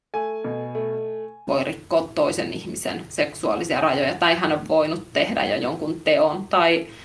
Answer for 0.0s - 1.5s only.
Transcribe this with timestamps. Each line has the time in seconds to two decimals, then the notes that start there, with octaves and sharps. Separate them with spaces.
0.14 A3 G#5
0.44 B2
0.75 A3